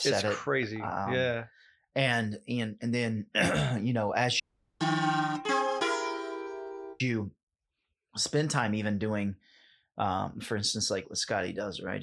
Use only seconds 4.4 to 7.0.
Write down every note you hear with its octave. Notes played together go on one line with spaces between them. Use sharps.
D3
C4 G#4
E4 G4 A#4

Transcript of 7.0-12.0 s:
you spend time even doing um for instance like what scotty does right